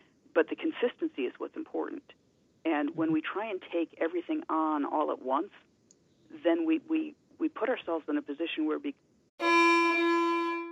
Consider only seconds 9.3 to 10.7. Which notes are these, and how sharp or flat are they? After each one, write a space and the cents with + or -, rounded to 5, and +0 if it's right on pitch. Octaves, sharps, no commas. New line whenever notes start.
E4 +45
E4 +45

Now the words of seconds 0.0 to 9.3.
But the consistency is what's important. And when we try and take everything on all at once, then we, we we put ourselves in a position where we,